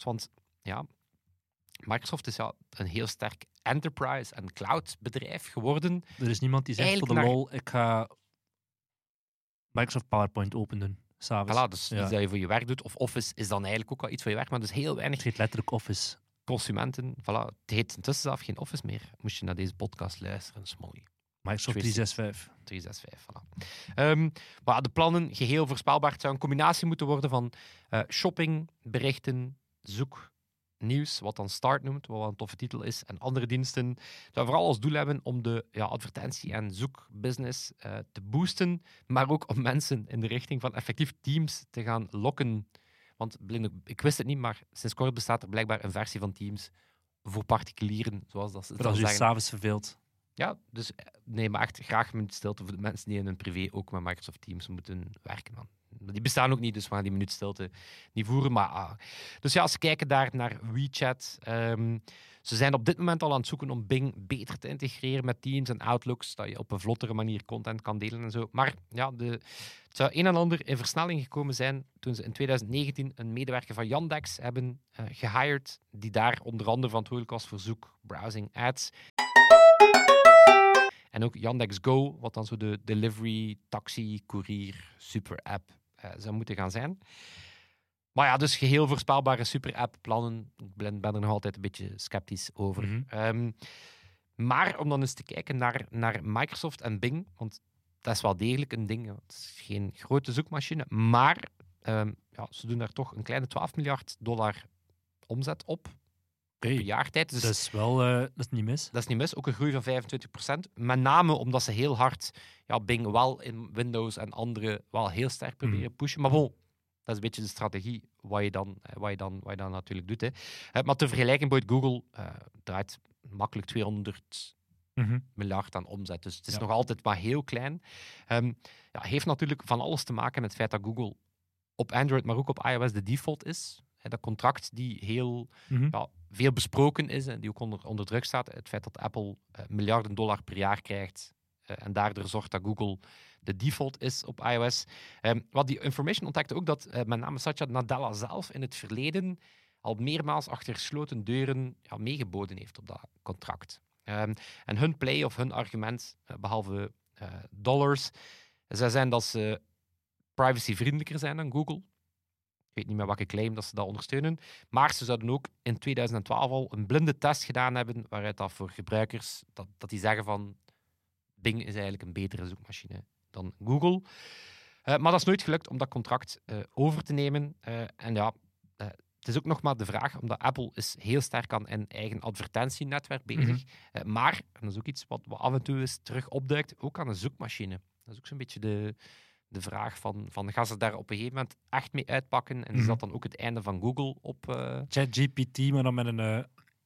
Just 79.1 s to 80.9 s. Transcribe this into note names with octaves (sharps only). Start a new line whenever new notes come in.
B5
A#5
E5
G#4
F#5
C#5
E5
G4
C5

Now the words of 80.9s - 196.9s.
en ook Yandex Go, wat dan zo de delivery, taxi, courier, super app uh, zou moeten gaan zijn. Maar ja, dus geheel voorspelbare super-app-plannen. Ik ben, ben er nog altijd een beetje sceptisch over. Mhm. Ehm, maar om dan eens te kijken naar, naar Microsoft en Bing, want dat is wel degelijk een ding. Het is geen grote zoekmachine, maar ehm, ja, ze doen daar toch een kleine 12 miljard dollar omzet op. Per jaar tijd. Dus dat is wel eh, dat is niet mis. dat is niet mis, ook een groei van 25%. Met name omdat ze heel hard ja, Bing wel in Windows en andere wel heel sterk proberen pushen. Maar bon, dat is een beetje de strategie wat je dan, eh, wat je dan, wat je dan natuurlijk doet. Hè. Eh, Maar te vergelijken, bijvoorbeeld Google eh, draait makkelijk 200 Mhm. miljard aan omzet. Dus het is Ja. nog altijd maar heel klein. Ehm ja, heeft natuurlijk van alles te maken met het feit dat Google op Android, maar ook op iOS de default is. Dat contract die heel Mhm. ja, veel besproken is en die ook onder, onder druk staat. Het feit dat Apple miljarden dollar per jaar krijgt en daardoor zorgt dat Google de default is op iOS. Ehm, wat die information ontdekte ook dat eh, met name Satya Nadella zelf in het verleden al meermaals achter gesloten deuren ja, meegeboden heeft op dat contract. Ehm, en hun play of hun argument, eh, behalve eh, dollars, zij zijn dat ze privacyvriendelijker zijn dan Google. Ik weet niet meer welke claim dat ze dat ondersteunen. Maar ze zouden ook in 2012 al een blinde test gedaan hebben, waaruit dat voor gebruikers, dat, dat die zeggen van Bing is eigenlijk een betere zoekmachine dan Google. Eh, maar dat is nooit gelukt om dat contract eh, over te nemen. Eh, en ja, het is ook nog maar de vraag, omdat Apple is heel sterk aan een eigen advertentienetwerk bezig. Eh, maar, en dat is ook iets wat, wat af en toe eens terug opduikt, ook aan een zoekmachine. Dat is ook zo'n beetje de, de vraag van, van, gaan ze daar op een gegeven moment echt mee uitpakken? En is Mhm. dat dan ook het einde van Google op... ChatGPT, maar dan met een eh,